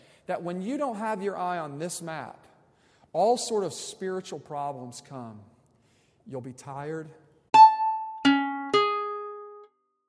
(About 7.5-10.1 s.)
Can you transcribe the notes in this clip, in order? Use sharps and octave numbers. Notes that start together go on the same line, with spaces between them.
A5
C#4
G#4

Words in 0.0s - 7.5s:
that when you don't have your eye on this map, all sort of spiritual problems come. You'll be tired,